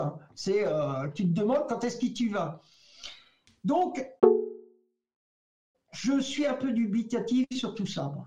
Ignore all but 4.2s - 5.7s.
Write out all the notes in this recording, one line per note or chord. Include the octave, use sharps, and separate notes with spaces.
A#3 F#4 G#4 A4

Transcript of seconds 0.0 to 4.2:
Hein. C'est, euh, tu te demandes quand est-ce que tu vas. Donc,